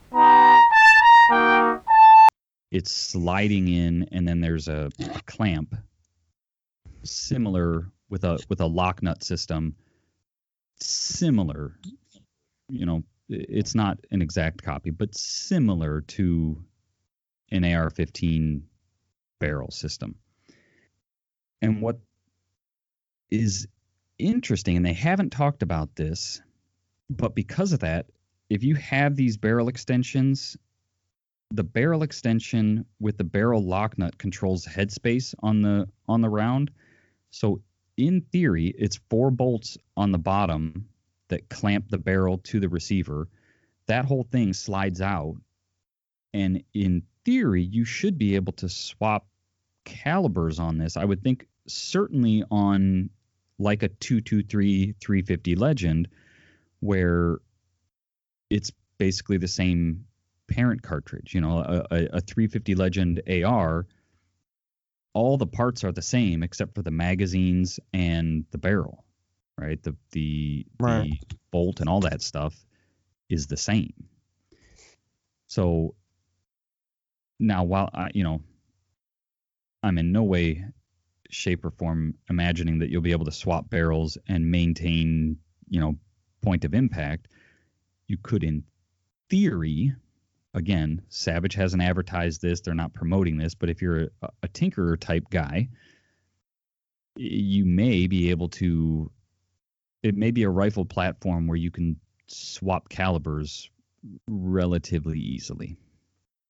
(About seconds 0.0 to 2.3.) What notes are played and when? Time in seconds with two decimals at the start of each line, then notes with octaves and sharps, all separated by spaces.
0.14 B3 D#4 G4 A#5
0.72 A5
1.01 A#5
1.30 A#3 D#4 F#4 G5
1.89 A5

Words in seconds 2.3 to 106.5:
it's sliding in, and then there's a, clamp similar with a with a lock nut system. Similar, you know, it's not an exact copy, but similar to an AR-15 barrel system. And what is interesting, and they haven't talked about this, but because of that, if you have these barrel extensions, the barrel extension with the barrel lock nut controls headspace on the on the round. So in theory, it's four bolts on the bottom that clamp the barrel to the receiver. That whole thing slides out, and in theory, you should be able to swap calibers on this. I would think certainly on like a 223 350 legend where it's basically the same parent cartridge you know a, a, 350 legend ar all the parts are the same except for the magazines and the barrel right the the, right. the bolt and all that stuff is the same so now while I, you know i'm in no way shape or form imagining that you'll be able to swap barrels and maintain, you know, point of impact. You could, in theory, again, Savage hasn't advertised this, they're not promoting this, but if you're a, a tinkerer type guy, you may be able to. It may be a rifle platform where you can swap calibers relatively easily.